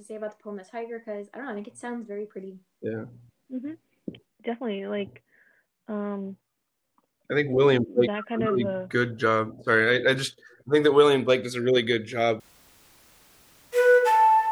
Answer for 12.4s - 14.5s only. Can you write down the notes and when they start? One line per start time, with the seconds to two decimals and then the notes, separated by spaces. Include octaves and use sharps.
13.74 B4
14.05 A5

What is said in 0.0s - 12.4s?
to say about the poem The Tiger because I don't know, I think it sounds very pretty. yeah. hmm Definitely, like, um, I think William Blake that kind a of really uh, good job. Sorry, I, I just I think that William Blake does a really good job